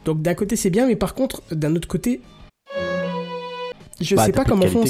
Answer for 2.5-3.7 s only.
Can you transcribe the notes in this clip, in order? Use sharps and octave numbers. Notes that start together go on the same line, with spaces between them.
F2 F3 G#3 C#5
B4